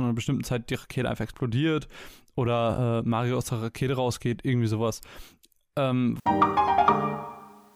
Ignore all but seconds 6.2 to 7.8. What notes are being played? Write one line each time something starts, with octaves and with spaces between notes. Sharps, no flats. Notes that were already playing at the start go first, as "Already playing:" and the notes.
G2 D#3 G3 G5 A#5
A#5 D6
G#5 C6
G5 A#5
F5 G#5
D3 G#3 A#5 D6